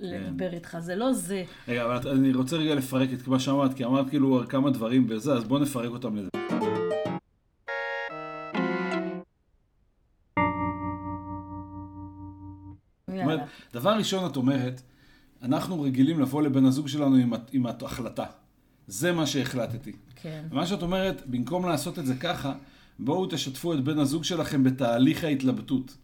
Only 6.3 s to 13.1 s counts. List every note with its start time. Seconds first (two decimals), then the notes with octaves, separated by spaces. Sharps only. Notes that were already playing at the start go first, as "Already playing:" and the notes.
6.34 F4 G4 F#5
6.49 C#3 F#3 A#3 B3 C#4 D#4
6.61 F#2 A2 G#4 A4 A5
6.75 F3
6.91 D#5 G5
7.05 C#3 E3 F#3
7.68 A#4 C#5 F5 G#5
8.10 D#3 E5
8.55 F3 F#3 G#3 C4 F4 F#4 B5
8.91 E4 E5
10.37 A#1 F#2 D4 A#5 D6 C7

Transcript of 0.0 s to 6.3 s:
לדבר איתך, זה לא זה. רגע, אבל אני רוצה רגע לפרק את מה שאמרת, כי אמרת כאילו כמה דברים וזה, אז בוא נפרק אותם לזה.